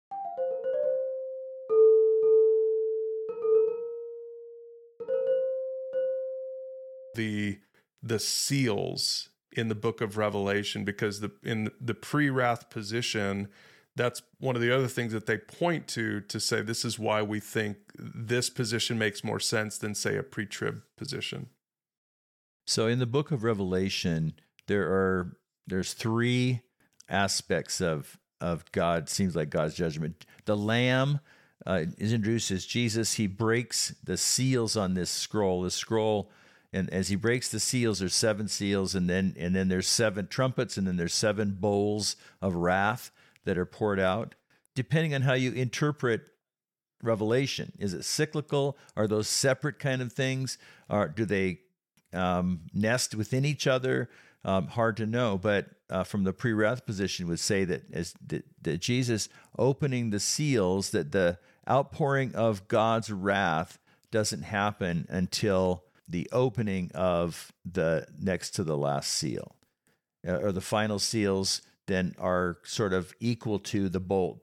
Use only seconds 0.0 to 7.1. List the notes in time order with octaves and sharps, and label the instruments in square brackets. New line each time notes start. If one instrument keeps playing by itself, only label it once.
[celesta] G5
F5
C5
A#4
C5
D5
C5
A4
A4
A#4
A4
A#4
A#4
A#4
C5
A#4
C5
C5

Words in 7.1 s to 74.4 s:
the the seals in the book of Revelation because the in the pre-wrath position that's one of the other things that they point to to say this is why we think this position makes more sense than say a pre-trib position. So in the book of Revelation there are there's three aspects of of God seems like God's judgment. The lamb uh, is introduced as Jesus. He breaks the seals on this scroll. The scroll and as he breaks the seals there's seven seals and then and then there's seven trumpets and then there's seven bowls of wrath that are poured out, depending on how you interpret revelation. Is it cyclical? Are those separate kind of things? Are do they um, nest within each other? Um, hard to know, but uh, from the pre-wrath position, would say that as that, that Jesus opening the seals, that the outpouring of God's wrath doesn't happen until the opening of the next to the last seal, uh, or the final seals then are sort of equal to the bolt